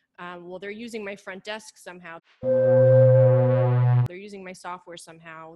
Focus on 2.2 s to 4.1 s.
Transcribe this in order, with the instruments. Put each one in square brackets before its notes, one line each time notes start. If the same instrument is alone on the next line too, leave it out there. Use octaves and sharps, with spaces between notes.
[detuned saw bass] B2 [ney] C5